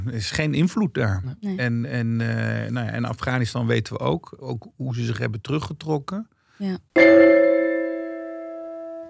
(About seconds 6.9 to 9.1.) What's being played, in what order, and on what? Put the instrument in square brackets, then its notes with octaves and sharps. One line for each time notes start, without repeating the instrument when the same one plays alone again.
[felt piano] E4 A6 C7 [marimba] C5 C#5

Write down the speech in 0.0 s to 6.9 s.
Er is geen invloed daar. Nee. En, en, eh, nou ja, en Afghanistan weten we ook. Ook hoe ze zich hebben teruggetrokken. Ja.